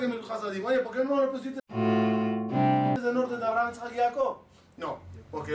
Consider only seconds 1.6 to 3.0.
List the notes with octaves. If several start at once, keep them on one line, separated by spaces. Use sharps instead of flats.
A2 F4 F#4
C3 G3 D4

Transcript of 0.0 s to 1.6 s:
גמילות חסדים. Oye, ¿por qué no lo pusiste